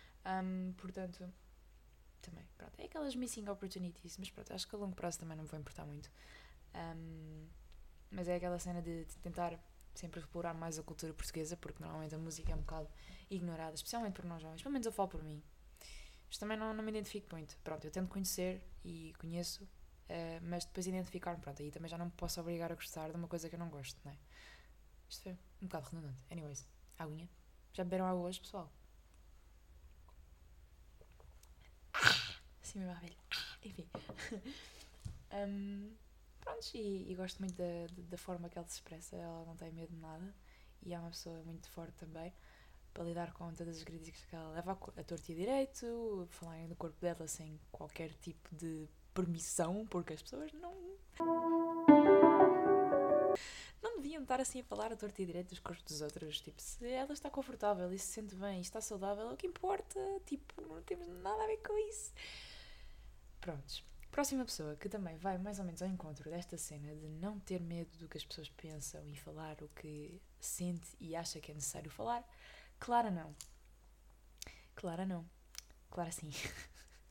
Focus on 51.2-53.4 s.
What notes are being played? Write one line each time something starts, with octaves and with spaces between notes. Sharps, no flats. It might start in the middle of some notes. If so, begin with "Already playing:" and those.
Already playing: E4
D4
G4
E4
F#4
G4
C#5
D5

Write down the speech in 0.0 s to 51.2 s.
Um, portanto, também, pronto, é aquelas missing opportunities, mas pronto, acho que a longo prazo também não me vou importar muito. Um, mas é aquela cena de, de, tentar sempre explorar mais a cultura portuguesa, porque normalmente a música é um bocado ignorada, especialmente por nós jovens. Pelo menos eu falo por mim. Mas também não, não me identifico muito. Pronto, eu tento conhecer e conheço, uh, mas depois identificar-me, pronto, aí também já não me posso obrigar a gostar de uma coisa que eu não gosto, não é? Isto foi um bocado redundante. Anyways, aguinha. Já beberam água hoje, pessoal? Assim mesmo à. Enfim. um, Pronto, e, e, gosto muito da, da forma que ela se expressa, ela não tem medo de nada e é uma pessoa muito forte também para lidar com todas as críticas que ela leva a, a torto e a direito, falarem do corpo dela sem qualquer tipo de permissão, porque as pessoas não,